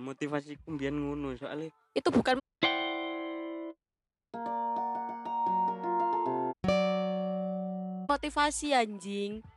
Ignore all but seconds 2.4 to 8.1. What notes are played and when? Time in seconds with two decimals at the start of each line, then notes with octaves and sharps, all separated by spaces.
2.63 E4 C5 D5 F#5 G5
4.34 A#3
4.46 D5
4.76 F#5
4.95 F#5
5.09 F#5
5.25 A#5
5.46 F#3
5.68 A#4
5.83 F4
6.00 F5
6.13 A4
6.26 C3
6.64 F#3 D5